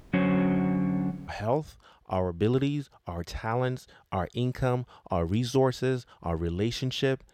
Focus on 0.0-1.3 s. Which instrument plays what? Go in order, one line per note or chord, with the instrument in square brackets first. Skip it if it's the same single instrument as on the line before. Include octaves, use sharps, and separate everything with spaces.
[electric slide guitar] D3 F#3 C#4 C5 C#5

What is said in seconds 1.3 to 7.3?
health, our abilities, our talents, our income, our resources, our relationship.